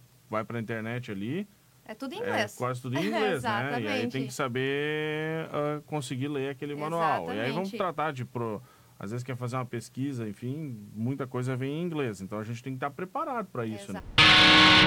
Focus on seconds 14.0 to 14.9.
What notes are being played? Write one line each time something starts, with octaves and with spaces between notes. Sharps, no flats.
D#3 F#3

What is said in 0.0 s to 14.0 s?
vai para a internet ali. É tudo em inglês. É quase tudo em inglês, né? E aí tem que saber uh, conseguir ler aquele manual. Exatamente. E aí vamos tratar de pro, às vezes quer fazer uma pesquisa, enfim, muita coisa vem em inglês. Então a gente tem que estar preparado para isso, né?